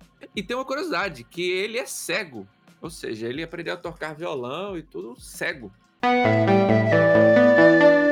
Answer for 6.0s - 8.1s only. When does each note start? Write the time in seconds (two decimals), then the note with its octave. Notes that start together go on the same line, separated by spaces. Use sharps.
6.02 B3 F#5
6.24 A2 E5
6.47 G3 G5
6.69 A2 E5
6.85 E5
6.91 E3 D5
7.14 A2
7.36 B3
7.58 E3
7.81 D4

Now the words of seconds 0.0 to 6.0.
E tem uma curiosidade, que ele é cego. Ou seja, ele aprendeu a tocar violão e tudo cego.